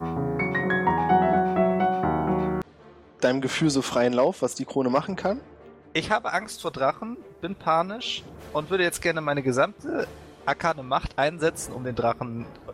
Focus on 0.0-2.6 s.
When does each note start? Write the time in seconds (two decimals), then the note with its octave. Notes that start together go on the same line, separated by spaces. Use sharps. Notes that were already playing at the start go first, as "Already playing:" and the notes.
Already playing: E2
0.16 C#3
0.39 F#3 C#7
0.55 A#6
0.63 F#3
0.70 G#6
0.86 E2 A#5
0.98 G#5
1.09 F#3 F#5
1.22 E5
1.32 F#3 F#5
1.56 F#3 E5
1.80 F#3 F#5
2.03 D#2
2.27 F#3